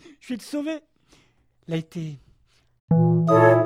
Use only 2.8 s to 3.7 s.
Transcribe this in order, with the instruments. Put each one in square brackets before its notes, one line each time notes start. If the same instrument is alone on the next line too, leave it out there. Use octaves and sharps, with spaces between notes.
[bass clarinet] A#2 [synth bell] E3
[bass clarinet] A#2 [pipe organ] E4 [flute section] A4 C#5 [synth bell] D#6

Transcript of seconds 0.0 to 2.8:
Je vais te sauver Elle a été.